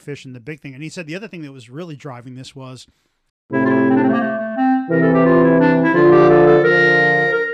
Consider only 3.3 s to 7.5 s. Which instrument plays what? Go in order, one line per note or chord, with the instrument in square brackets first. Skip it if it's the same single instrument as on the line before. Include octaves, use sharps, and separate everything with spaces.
[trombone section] A2 C3 [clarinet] E4
[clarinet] F4
E4
C4
D4
C4
A3
A#3
A3
A3
C4
[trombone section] C3 E3 [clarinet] A#4
[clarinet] A4
G4
F4
E4
D4
E4
[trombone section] D3 F3 [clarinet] F4
[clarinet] G4
A4
A4
[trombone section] D3 F3 [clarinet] A#4
[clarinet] A#4